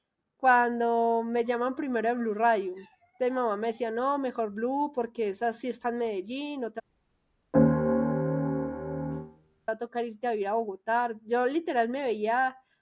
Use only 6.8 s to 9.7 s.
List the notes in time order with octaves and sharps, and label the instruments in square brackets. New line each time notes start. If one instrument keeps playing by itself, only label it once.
[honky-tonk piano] D#2 C#4 C5